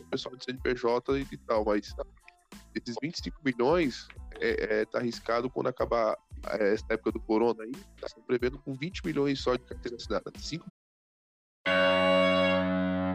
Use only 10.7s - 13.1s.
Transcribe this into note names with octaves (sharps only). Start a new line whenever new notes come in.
F#2 C#5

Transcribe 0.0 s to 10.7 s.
o pessoal de CNPJ e tal, mas esses 25 milhões é, é, tá arriscado quando acabar é, essa época do corona aí, tá se prevendo com 20 milhões só de carteira assinada. 5